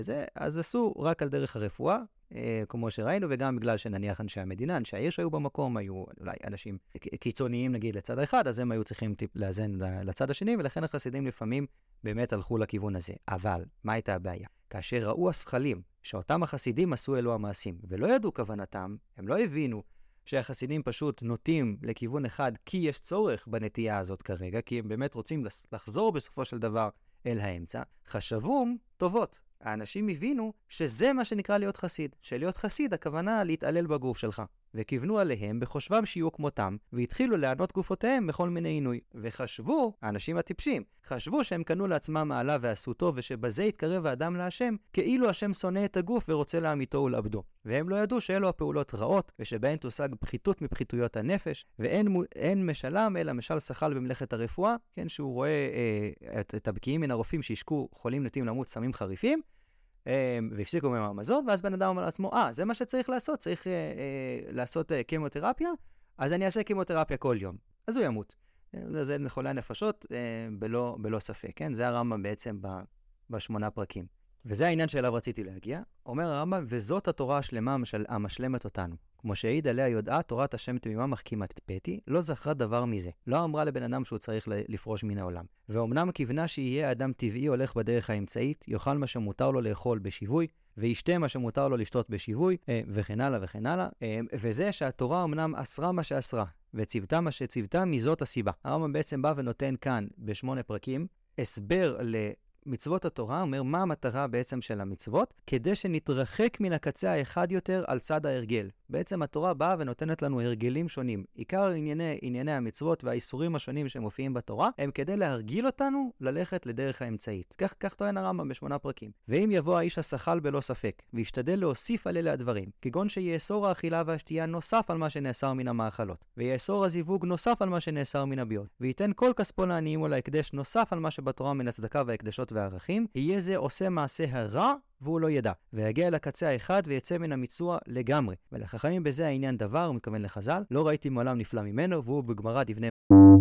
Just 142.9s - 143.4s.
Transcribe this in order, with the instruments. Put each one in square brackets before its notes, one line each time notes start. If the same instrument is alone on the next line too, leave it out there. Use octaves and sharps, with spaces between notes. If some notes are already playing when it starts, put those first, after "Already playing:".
[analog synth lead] G2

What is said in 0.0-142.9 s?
זה, אז עשו רק על דרך הרפואה, אה, כמו שראינו, וגם בגלל שנניח אנשי המדינה, אנשי העיר שהיו במקום, היו אולי אנשים קיצוניים נגיד לצד האחד, אז הם היו צריכים טיפ לאזן לצד השני, ולכן החסידים לפעמים באמת הלכו לכיוון הזה. אבל, מה הייתה הבעיה? כאשר ראו השכלים שאותם החסידים עשו אלו המעשים, ולא ידעו כוונתם, הם לא הבינו שהחסידים פשוט נוטים לכיוון אחד כי יש צורך בנטייה הזאת כרגע, כי הם באמת רוצים לחזור בסופו של דבר אל האמצע, חשבום טובות. האנשים הבינו שזה מה שנקרא להיות חסיד. שלהיות חסיד הכוונה להתעלל בגוף שלך. וכיוונו עליהם בחושבם שיהיו כמותם, והתחילו לענות גופותיהם בכל מיני עינוי. וחשבו, האנשים הטיפשים, חשבו שהם קנו לעצמם מעלה ועשו טוב, ושבזה יתקרב האדם להשם, כאילו השם שונא את הגוף ורוצה להמיתו ולעבדו. והם לא ידעו שאלו הפעולות רעות, ושבהן תושג פחיתות מפחיתויות הנפש, ואין משלם אלא משל שחל במלאכת הרפואה, כן, שהוא רואה אה, את, את הבקיעים מן הרופאים שהשקו חולים נוטים למות סמים חריפים, והפסיקו מהם המזון, ואז בן אדם אומר לעצמו, אה, זה מה שצריך לעשות, צריך אה, אה, לעשות אה, קימותרפיה, אז אני אעשה קימותרפיה כל יום. אז הוא ימות. אה, זה לחולי הנפשות אה, בלא, בלא ספק, כן? זה הרמב"ם בעצם ב, בשמונה פרקים. וזה העניין שאליו רציתי להגיע. אומר הרמב"ם, וזאת התורה השלמה המשלמת אותנו. כמו שהעיד עליה יודעה, תורת השם תמימה מחכימת פתי, לא זכרה דבר מזה. לא אמרה לבן אדם שהוא צריך לפרוש מן העולם. ואומנם כיוונה שיהיה אדם טבעי הולך בדרך האמצעית, יאכל מה שמותר לו לאכול בשיווי, וישתה מה שמותר לו לשתות בשיווי, אה, וכן הלאה וכן הלאה. אה, וזה שהתורה אמנם אסרה מה שאסרה, וציוותה מה שציוותה מזאת הסיבה. הרמב"ם בעצם בא ונותן כאן, בשמונה פרקים, הסבר ל... מצוות התורה אומר מה המטרה בעצם של המצוות, כדי שנתרחק מן הקצה האחד יותר על צד ההרגל. בעצם התורה באה ונותנת לנו הרגלים שונים. עיקר ענייני, ענייני המצוות והאיסורים השונים שמופיעים בתורה, הם כדי להרגיל אותנו ללכת לדרך האמצעית. כך, כך טוען הרמב"ם בשמונה פרקים. ואם יבוא האיש השכל בלא ספק, וישתדל להוסיף על אלה הדברים, כגון שיאסור האכילה והשתייה נוסף על מה שנאסר מן המאכלות, ויאסור הזיווג נוסף על מה שנאסר מן הביאות, וייתן כל כספו לעניים או להקדש נוסף על מה שבתורה מן הצדקה וההקדשות והערכים, יהיה זה עושה מעשה הרע והוא לא ידע, ויגיע אל הקצה האחד ויצא מן המיצוע לגמרי. ולחכמים בזה העניין דבר, הוא מתכוון לחז"ל, לא ראיתי מעולם נפלא ממנו, והוא בגמרא דבני